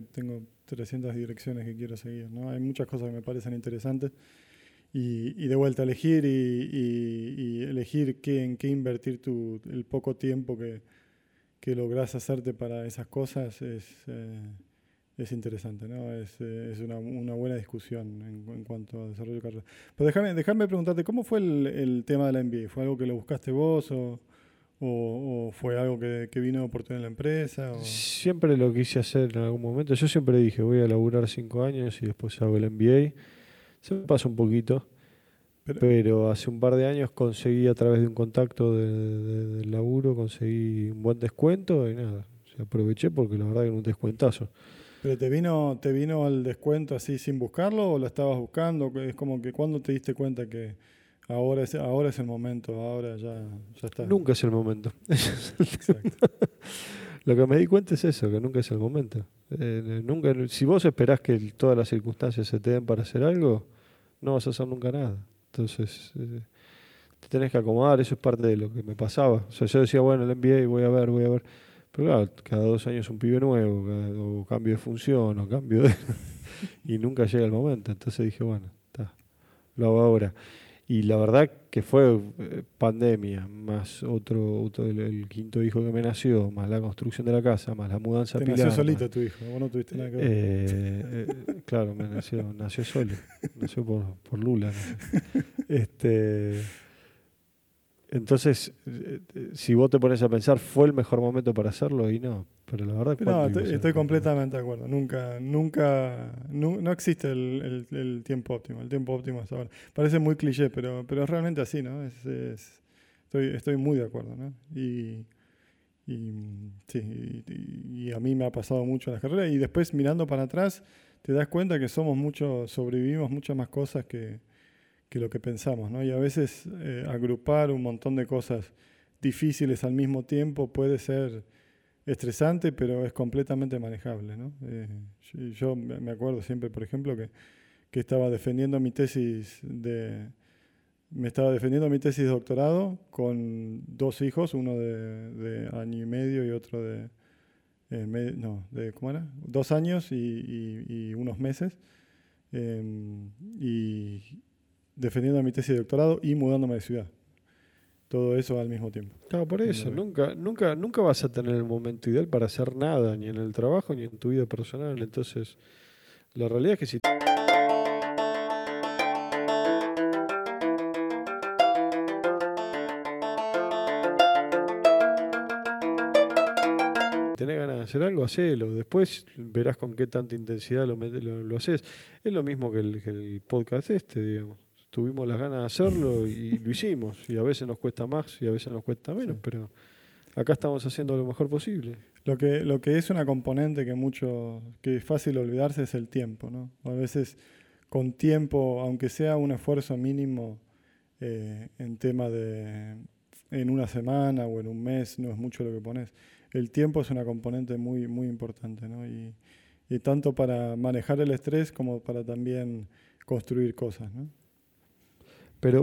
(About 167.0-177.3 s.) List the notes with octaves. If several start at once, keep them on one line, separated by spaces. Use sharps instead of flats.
D3 F5
D3
G5
A3
F5
D3
A3
D3
D3
A3
D3
A3
D3
A3
D3 G5
A3
D3
A3
E3
E3
E3
G3
G3
A#3
E3
E3
E3
A#3
G3
G3
E3 F5
E3
E3
G3
F3
F3
A3
D3
D3
D3
A3
A3
F3
A3
D3
F3
F3 F5
D3
F3
A3
E3 E5
A#3
E3
A#3
A#3
A#3
E3
A#3
E3 D5
A#3
E5
A#3
F5
E3
A#3 G5
A#3
F5
E3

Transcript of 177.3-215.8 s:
tenés ganas de hacer algo, hacelo. Después verás con qué tanta intensidad lo, lo, haces. Es lo mismo que el, podcast este, digamos. Tuvimos las ganas de hacerlo y lo hicimos. Y a veces nos cuesta más y a veces nos cuesta menos, pero acá estamos haciendo lo mejor posible. Lo que, lo que es una componente que mucho, que es fácil olvidarse es el tiempo, ¿no? A veces con tiempo, aunque sea un esfuerzo mínimo eh, en tema de en una semana o en un mes, no es mucho lo que pones. El tiempo es una componente muy, muy importante, ¿no? Y, tanto para manejar el estrés como para también construir cosas, ¿no? Pero